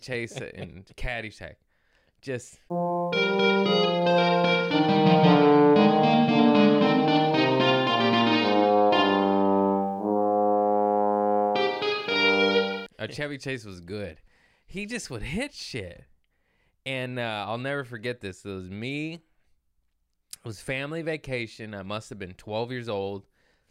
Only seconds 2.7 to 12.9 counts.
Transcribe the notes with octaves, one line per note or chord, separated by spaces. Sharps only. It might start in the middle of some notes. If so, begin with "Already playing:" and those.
Already playing: F3
G3 A#4
A#4
F3 G#4
C5
A#4
A#4
D#3 D4
G3
F3
D3 F3
D#3 G#3
A#3
D3 A#3
G#3
D#3 C4
D4
C3 D#4
F4
A#2 F4
G4
F4
D#4
G#2
G2 F4
G#2
G4
G#4
G2 A#4